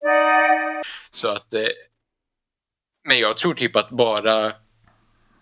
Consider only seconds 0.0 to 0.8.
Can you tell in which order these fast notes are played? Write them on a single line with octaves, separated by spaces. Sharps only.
D5 D#4 F#5